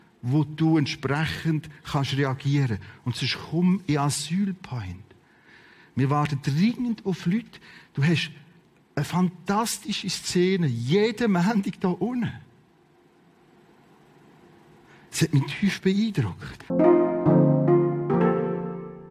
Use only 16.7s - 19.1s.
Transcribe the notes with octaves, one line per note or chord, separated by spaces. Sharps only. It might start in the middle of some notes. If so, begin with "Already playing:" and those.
Already playing: F3 A3 C4
D#4
F4
D3 F3 A3 C4 D#4
F4
F3 A#3 G4
A4